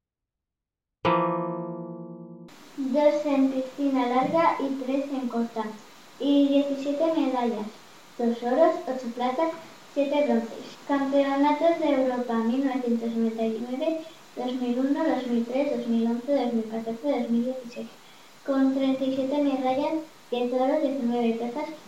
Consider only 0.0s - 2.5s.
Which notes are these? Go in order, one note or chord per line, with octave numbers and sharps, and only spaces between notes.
E3 F3 A#3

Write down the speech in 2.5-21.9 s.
2 en piscina larga y 3 en corta. Y 17 medallas. 2 oros, 8 platas, 7 bronces. Campeonatos de Europa 1999, 2001, 2003, 2011, 2014, 2016. Con 37 medallas, 10 oros, 19 platas